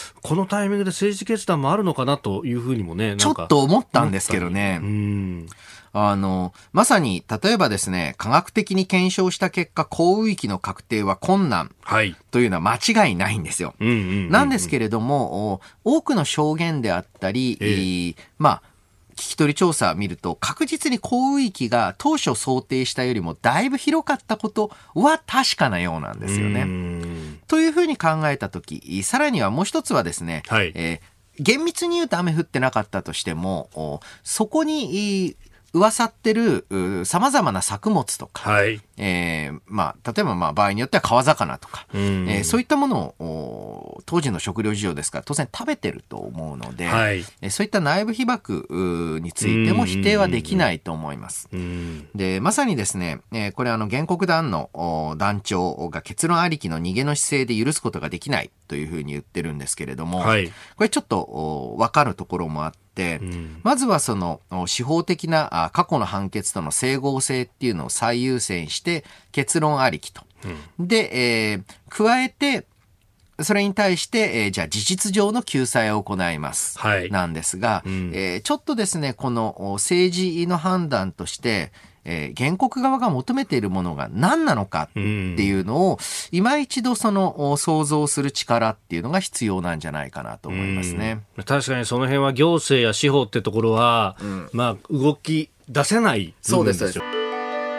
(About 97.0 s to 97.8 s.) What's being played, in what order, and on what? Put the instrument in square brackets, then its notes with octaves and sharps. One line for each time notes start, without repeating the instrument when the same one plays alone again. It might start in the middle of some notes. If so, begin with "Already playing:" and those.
Already playing: [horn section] B3 D4 [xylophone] B5
[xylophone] A4
F#5
D5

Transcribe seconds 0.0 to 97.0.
このタイミングで政治決断もあるのかなというふうにもね、ちょっと思ったんですけどね。あの、まさに、例えばですね、科学的に検証した結果、降雨域の確定は困難。はい。というのは間違いないんですよ。なんですけれども、多くの証言であったり、えー、まあ、聞き取り調査を見ると、確実に降雨域が当初想定したよりもだいぶ広かったことは確かなようなんですよね。というふうに考えたとき、さらにはもう一つはですね、はい、えー厳密に言うと雨降ってなかったとしても、そこに噂ってる様々な作物とか、はい、えー、まあ、例えばまあ場合によっては川魚とか、えー、そういったものを当時の食料事情ですから当然食べてると思うので、はい、そういった内部被爆についても否定はできないと思います。で、まさにですね、えー、これあの原告団の団長が結論ありきの逃げの姿勢で許すことができないというふうに言ってるんですけれども、はい、これちょっとわかるところもあって、うん、まずはその司法的な過去の判決との整合性っていうのを最優先して結論ありきと。うん、で、えー、加えて、それに対して、えー、じゃあ事実上の救済を行います。はい。なんですが、うん、えー、ちょっとですね、この政治の判断として、えー、原告側が求めているものが何なのかっていうのを、今一度その想像する力っていうのが必要なんじゃないかなと思いますね。確かにその辺は行政や司法ってところは、うん、まあ動き出せない、ね、そうです。